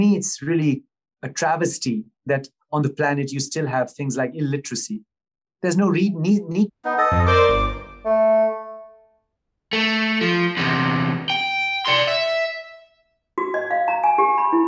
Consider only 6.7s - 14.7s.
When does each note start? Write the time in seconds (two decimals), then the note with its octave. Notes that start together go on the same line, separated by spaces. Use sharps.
6.85 B3 D#4
6.98 A4 D#5
7.12 F2
7.27 A#4 C5 D5 D6
7.49 G1
8.05 A3
9.73 A3
10.21 F3
10.57 E2 C3
11.30 G5
11.86 D5 C6
12.08 E5
13.38 F#4
13.54 D#5
13.71 F5
13.88 A#5
14.04 G#5
14.18 G4
14.38 B5
14.53 E4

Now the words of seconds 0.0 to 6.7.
me, it's really a travesty that on the planet you still have things like illiteracy. There's no need, need